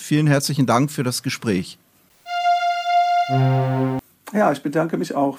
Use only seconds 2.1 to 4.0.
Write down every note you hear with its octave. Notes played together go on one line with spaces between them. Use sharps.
F5
C3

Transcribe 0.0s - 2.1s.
Vielen herzlichen Dank für das Gespräch.